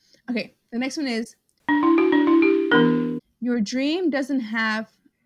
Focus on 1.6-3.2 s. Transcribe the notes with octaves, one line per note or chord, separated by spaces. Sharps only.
D4
E4
F#4
D4
E4
G4
E3 B3 D4 A#4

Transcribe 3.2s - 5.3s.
your dream doesn't have